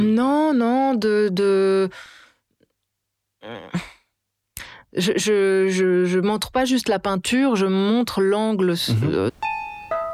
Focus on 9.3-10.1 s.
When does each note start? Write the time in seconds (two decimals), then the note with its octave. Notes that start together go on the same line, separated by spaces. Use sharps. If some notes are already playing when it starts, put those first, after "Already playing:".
9.43 G#5 A5 D#7
9.91 E5 D#6